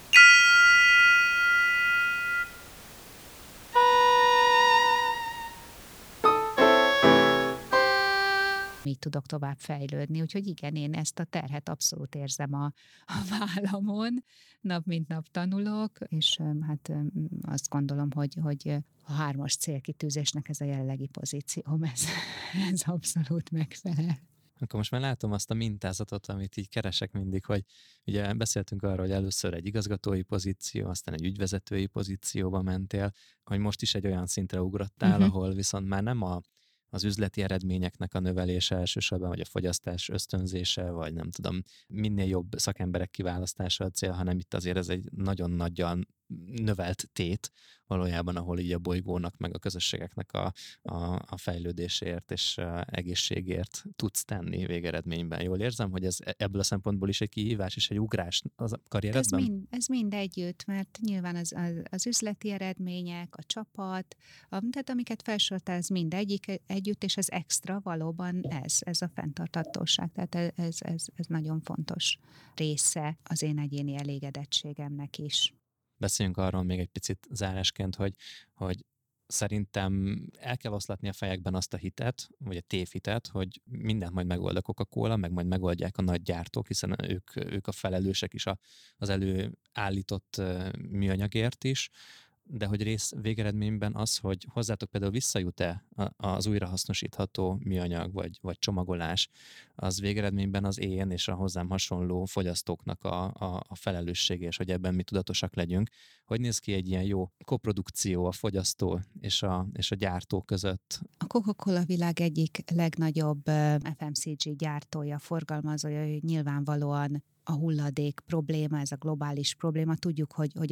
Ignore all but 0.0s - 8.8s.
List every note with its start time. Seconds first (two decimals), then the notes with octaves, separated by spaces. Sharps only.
0.13 F6 B6 D#7 F7
3.76 B4 A#5
6.24 A4 D#6
6.58 C4 E4 A4 C#5
7.02 C3 E3 A3
7.73 G4 C5